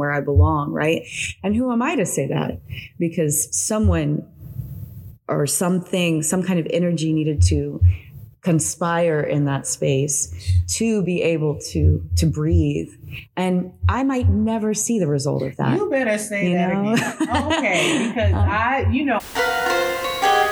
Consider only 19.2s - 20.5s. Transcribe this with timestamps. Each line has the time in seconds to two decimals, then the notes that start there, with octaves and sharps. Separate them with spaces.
19.35 B4 F5 F#5 A#5
19.66 F4 C5
20.04 C#5
20.22 G4 G#4 D#5 F#5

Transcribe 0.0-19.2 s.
where I belong, right? And who am I to say that? Because someone or something, some kind of energy needed to conspire in that space to be able to to breathe and i might never see the result of that You better say You that know? again. Okay, because I, you know,